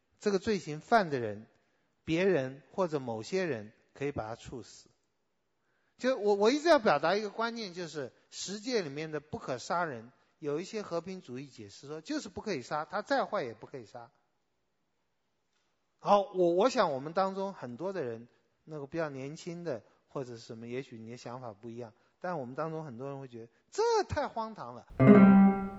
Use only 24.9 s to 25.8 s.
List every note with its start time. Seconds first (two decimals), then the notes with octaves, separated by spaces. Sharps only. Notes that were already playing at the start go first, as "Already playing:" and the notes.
25.00 C3
25.07 G#3
25.15 G3